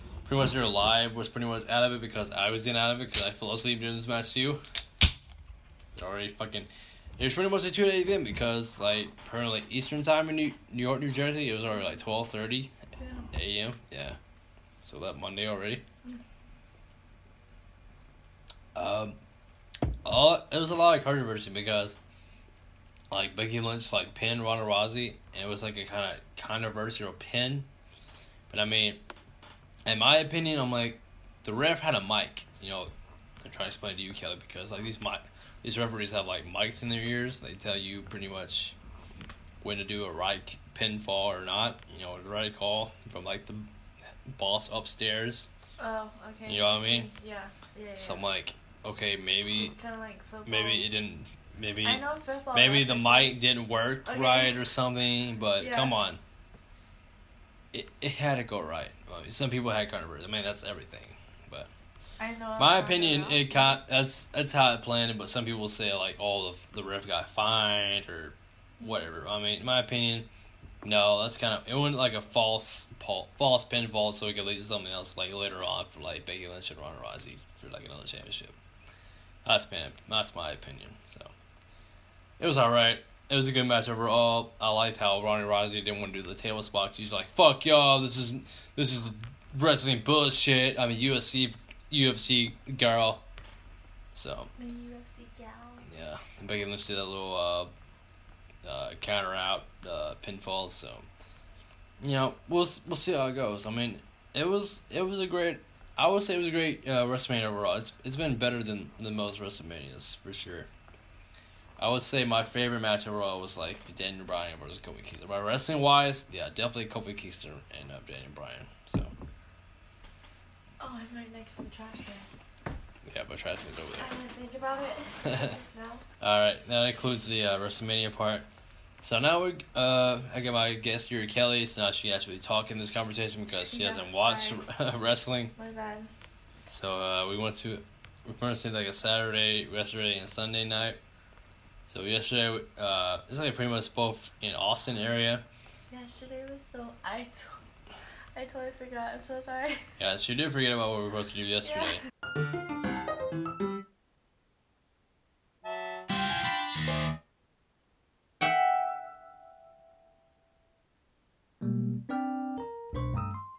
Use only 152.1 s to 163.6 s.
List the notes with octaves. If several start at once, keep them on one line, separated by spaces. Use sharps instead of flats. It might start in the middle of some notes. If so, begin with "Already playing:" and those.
F6
D3
F4
D4
C2
A5
D#5
C5
E3
E6
G3
F#3 E5 A5
G3 E4 F4 C5 G5 C6
G#5
D4 B5
D#2
G#4 C5 D5 E5
E5 F#5 G5
B2 G3 G#3 A#3
C4 D4 B4 D5 G5 F6
A#4 A#5
C2 B2 D4 B4 C5 C#6
G2 A3 A#5 D#6 E6
C6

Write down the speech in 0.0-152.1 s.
pretty much their live was pretty much out of it because I was in out of it because I fell asleep during this match too. It's already fucking. It was pretty much a two day event because like apparently Eastern time in New, New York, New Jersey, it was already like twelve thirty a.m. Yeah, so that Monday already. Um, all it was a lot of controversy because, like Becky Lynch like pinned Ronda Rousey, and it was like a kind of controversial pin. But I mean, in my opinion, I'm like, the ref had a mic. You know, I'm trying to explain to you, Kelly, because like these mic, these referees have like mics in their ears. They tell you pretty much when to do a right pinfall or not. You know, the right call from like the boss upstairs. Oh, okay. You know what I mean? Yeah. Yeah. yeah. So I'm like, okay, maybe it's kind of like football. maybe it didn't. Maybe I know football. maybe the mic didn't work Okay. right or something. But Yeah. come on, it it had to go right. Mean, some people had controversy. I mean, that's everything. But I know. my opinion, it kind that's that's how it planned. But some people say like, oh, the the ref got fined or whatever. I mean, in my opinion, no, that's kind of it went like a false false pinfall, so it could lead to something else like later on for like Becky Lynch and Ronda Rousey for like another championship. That's my that's my opinion. So it was all right. It was a good match overall. I liked how Ronnie Rousey didn't want to do the table spot. She's like, "Fuck y'all. This is this is wrestling bullshit. I'm a UFC UFC girl." So The UFC gal. yeah, and Becky Lynch did a little uh, uh, counter out uh, pinfall. So you know, we'll we'll see how it goes. I mean, it was it was a great. I would say it was a great uh, WrestleMania overall. It's it's been better than than most WrestleManias for sure. I would say my favorite match overall was like Daniel Bryan versus Kofi Kingston. But wrestling wise, yeah, definitely Kofi Kingston and uh, Daniel Bryan. So Oh, I'm right next to the trash can. yeah, but trash is over there. I didn't think about it. All right, that includes the uh, WrestleMania part. So now we, uh, I get my guest Yuri Kelly. So now she can actually talk in this conversation because she hasn't watched wrestling. My bad. So uh, we went to we much did like a Saturday, yesterday, and Sunday night. So yesterday, uh, it's like pretty much both in Austin area. Yesterday was so I. I totally forgot. I'm so sorry. Yeah, she did forget about what we were supposed to do yesterday.